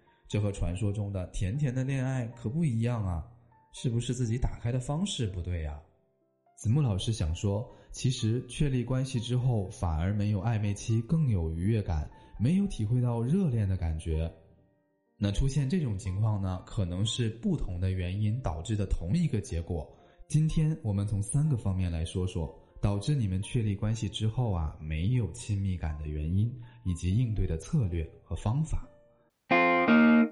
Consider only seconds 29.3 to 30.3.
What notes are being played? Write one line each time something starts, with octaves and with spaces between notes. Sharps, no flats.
C4 F4
A#3 D#4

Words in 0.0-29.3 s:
这和传说中的甜甜的恋爱可不一样啊！是不是自己打开的方式不对呀？子木老师想说，其实确立关系之后，反而没有暧昧期更有愉悦感，没有体会到热恋的感觉。那出现这种情况呢，可能是不同的原因导致的同一个结果。今天我们从三个方面来说说，导致你们确立关系之后啊没有亲密感的原因，以及应对的策略和方法。